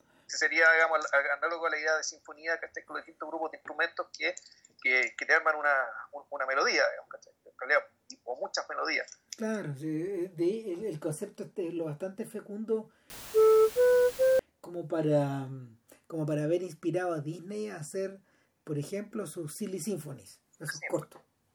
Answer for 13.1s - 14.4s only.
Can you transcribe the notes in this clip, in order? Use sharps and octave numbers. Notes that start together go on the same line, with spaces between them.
A4
B4
C5